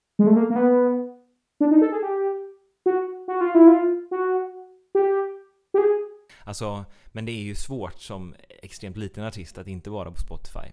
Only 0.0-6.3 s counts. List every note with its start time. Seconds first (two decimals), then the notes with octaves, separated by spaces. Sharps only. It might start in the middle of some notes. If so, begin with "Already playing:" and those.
0.19 G#3
0.27 A3
0.36 A#3
0.50 A#3
0.56 B3
1.61 D4
1.71 D#4
1.81 A4
1.92 G#4
2.02 G4
2.86 F#4
3.28 F#4
3.41 F4
3.55 E4
3.67 F4
4.11 F#4
4.95 G4
5.74 G4
5.78 G#4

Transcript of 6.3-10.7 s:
Alltså, men det är ju svårt som extremt liten artist att inte vara på Spotify.